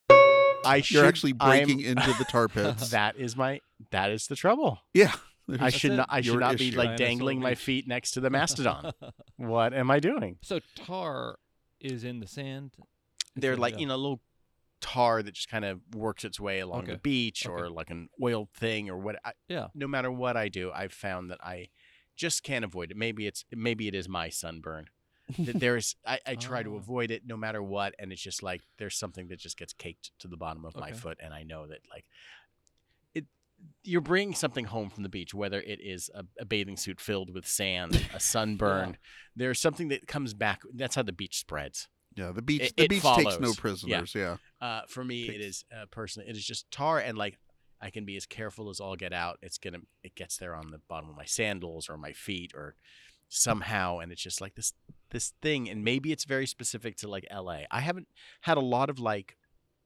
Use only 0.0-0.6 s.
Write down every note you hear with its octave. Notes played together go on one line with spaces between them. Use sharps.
C#5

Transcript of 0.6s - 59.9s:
I You're should- actually breaking into the tar pits. that is my that is the trouble. yeah, I should it. not I should Your not be like dangling my feet next to the mastodon. what am I doing? So tar is in the sand. They're like yeah. you know little tar that just kind of works its way along the Okay. beach or like an oil thing or what. I, Yeah. no matter what I do, I've found that I just can't avoid it. Maybe it's maybe it is my sunburn. that there's I, I try to Oh. avoid it no matter what, and it's just like there's something that just gets caked to the bottom of my foot, and I know that like it. You're bringing something home from the beach, whether it is a, a bathing suit filled with sand, a sunburn. There's something that comes back. That's how the beach spreads. yeah. The beach. It- the it beach takes no prisoners. Yeah. Uh, for me, it Takes- is uh, personally, it is just tar and like I can be as careful as all get out. It's gonna, it gets there on the bottom of my sandals or my feet or somehow, and it's just like this, this thing. And maybe it's very specific to like L.A. I haven't had a lot of like